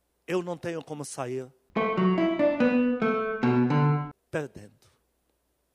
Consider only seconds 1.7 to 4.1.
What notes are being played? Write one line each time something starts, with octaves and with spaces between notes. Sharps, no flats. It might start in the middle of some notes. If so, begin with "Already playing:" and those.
A3
F#3
E4
D4
B3
A3
B2
D3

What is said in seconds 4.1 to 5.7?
perdendo.